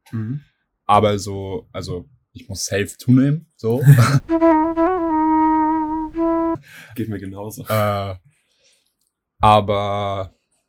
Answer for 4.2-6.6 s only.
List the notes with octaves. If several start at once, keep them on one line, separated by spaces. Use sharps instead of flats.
E4
E4
D#4
E4
E4
F#4
E4
D#4
E4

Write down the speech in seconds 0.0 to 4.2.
Mhm. Aber so, also ich muss safe zunehmen, so.